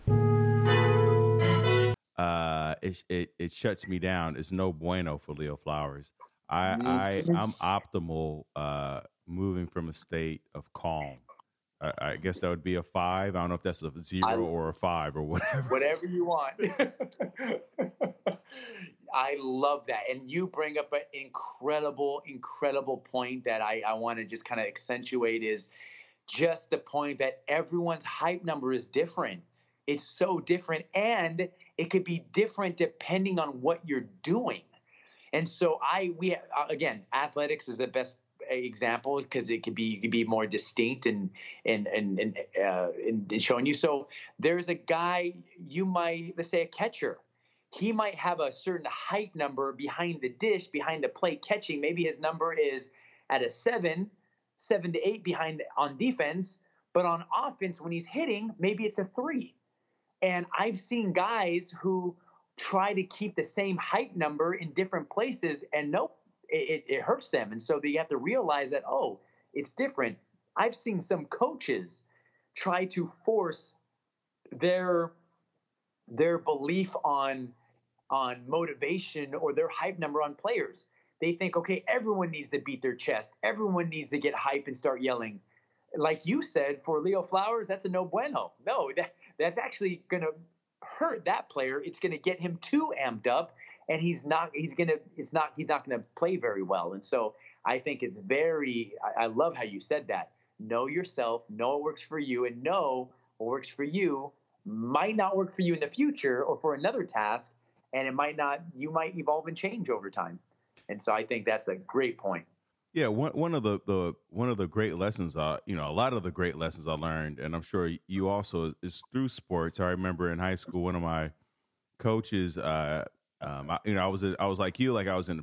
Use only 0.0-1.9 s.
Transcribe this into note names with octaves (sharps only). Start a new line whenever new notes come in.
A2 D3 A#3 G#4
F4 A4 B4
E3 E4
A3 F#4 B4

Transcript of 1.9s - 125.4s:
uh, it, it it shuts me down. It's no bueno for Leo Flowers. I I. I'm optimal uh, moving from a state of calm. I, I, guess that would be a five. I don't know if that's a zero I, or a five or whatever. Whatever you want. I love that. And you bring up an incredible, incredible point that I, I want to just kind of accentuate is just the point that everyone's hype number is different. It's so different. And it could be different depending on what you're doing. And so I we again athletics is the best example because it could be you could be more distinct and and and and, uh, and showing you. So there's a guy you might let's say a catcher. He might have a certain hype number behind the dish, behind the plate catching. Maybe his number is at a seven, seven to eight behind on defense, but on offense when he's hitting, maybe it's a three. And I've seen guys who try to keep the same hype number in different places, and nope, it, it hurts them. And so they have to realize that, oh, it's different. I've seen some coaches try to force their their belief on on motivation or their hype number on players. They think, okay, everyone needs to beat their chest. Everyone needs to get hype and start yelling. Like you said, for Leo Flowers, that's a no bueno. No, that, that's actually going to hurt that player. It's going to get him too amped up, and he's not. He's to. It's not. He's not to play very well. And so I think it's very. I, I love how you said that. Know yourself. Know what works for you, and know what works for you might not work for you in the future or for another task, and it might not. You might evolve and change over time. And so I think that's a great point. Yeah, one one of the, the one of the great lessons, uh, you know, a lot of the great lessons I learned, and I'm sure you also is through sports. I remember in high school, one of my coaches, uh, um, I, you know, I was I was like you, like I was in the